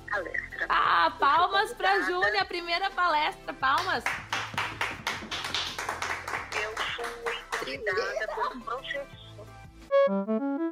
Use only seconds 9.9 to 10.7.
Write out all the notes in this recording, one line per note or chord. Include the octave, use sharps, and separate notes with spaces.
C#5
G3
A3
C#4
E4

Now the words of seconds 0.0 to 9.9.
palestra. Ah, palmas pra Júnior, a primeira palestra, palmas. Eu fui convidada pelo professor.